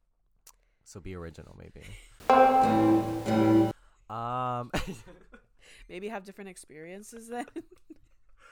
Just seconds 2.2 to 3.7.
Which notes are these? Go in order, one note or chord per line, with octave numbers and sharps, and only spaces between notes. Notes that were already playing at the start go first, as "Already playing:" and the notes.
C4
A2 E3 G3
A2 E3 G3